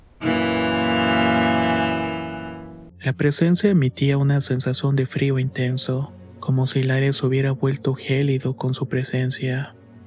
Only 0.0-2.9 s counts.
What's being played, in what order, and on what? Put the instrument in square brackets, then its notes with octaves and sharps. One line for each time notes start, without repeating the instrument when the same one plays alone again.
[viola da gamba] F#2 A#2 E3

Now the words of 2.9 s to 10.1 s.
La presencia emitía una sensación de frío intenso, como si el aire se hubiera vuelto gélido con su presencia.